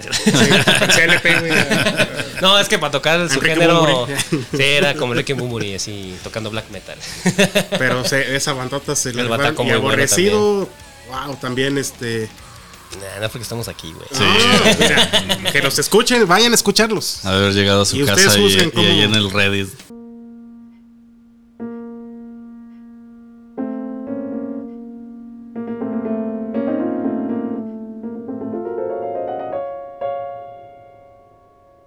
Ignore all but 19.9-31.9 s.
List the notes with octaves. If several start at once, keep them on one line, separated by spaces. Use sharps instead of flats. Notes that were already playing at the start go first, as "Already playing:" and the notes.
Already playing: A#3
A#3
A3 C4
A#3 C#4
A#3
A#3
A#3
A3 C4
A#3
A3
A#3 C#4
C4 D#4
C#4 F4
A3 C4
A#3
A3
A#3
A#3
A3 C4
A3 C4
F4 A4
F#4 A#4
A4 C5
C#5 F5
C#5 F5
C5 D#5
D#5 F#5
D#5 F#5
C#5 F5
C#5 F5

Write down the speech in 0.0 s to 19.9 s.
CLP, güey. No, es que para tocar su género, sí, era como Ricky Bumburi, así, tocando black metal. Pero esa bandota se le El y aborrecido. wow, también este. Nah, no porque estamos aquí, güey. Sí. No, mira, que los escuchen, vayan a escucharlos. Haber llegado a su Y casa y, y ahí en el Reddit.